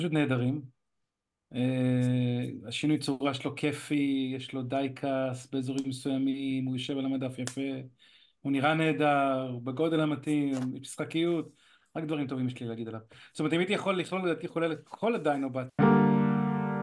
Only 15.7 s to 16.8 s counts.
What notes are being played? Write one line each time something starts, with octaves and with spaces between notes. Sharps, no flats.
D3 G3 A#3